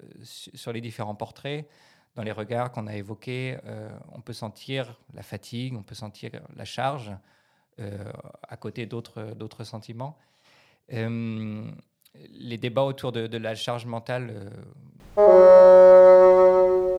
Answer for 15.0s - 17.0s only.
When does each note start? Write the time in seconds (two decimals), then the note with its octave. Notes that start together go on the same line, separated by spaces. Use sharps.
15.17 G#3
15.27 F#3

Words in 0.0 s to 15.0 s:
sur les différents portraits. Dans les regards qu'on a évoqués, euh, on peut sentir la fatigue, on peut sentir la charge, euh, à côté d'autres sentiments. les débats autour de, la charge mentale